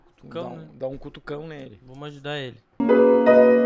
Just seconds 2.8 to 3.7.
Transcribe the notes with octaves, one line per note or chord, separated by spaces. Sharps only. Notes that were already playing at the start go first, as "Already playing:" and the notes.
Already playing: A#3 C#4
G#4 B4
B4 D#5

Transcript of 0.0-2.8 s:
Cutucão, dar, um, né? dar um cutucão nele. Vamos ajudar ele.